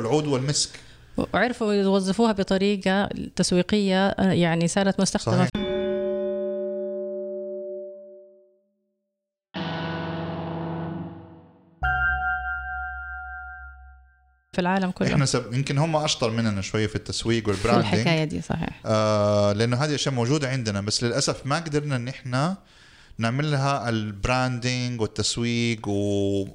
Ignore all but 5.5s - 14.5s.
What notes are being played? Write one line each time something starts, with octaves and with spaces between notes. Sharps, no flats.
G#3 F#4 D5
F#2 E3
C2 F#5 F6 G6